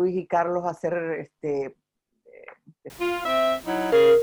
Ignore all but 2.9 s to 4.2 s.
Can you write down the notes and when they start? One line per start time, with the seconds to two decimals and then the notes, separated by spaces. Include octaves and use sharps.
2.99 F4
3.25 C4 E5
3.66 F#3 D#4 E4
3.92 C#3 G#4 A#4 F5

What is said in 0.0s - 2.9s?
Luis y Carlos a hacer, este, eh, qué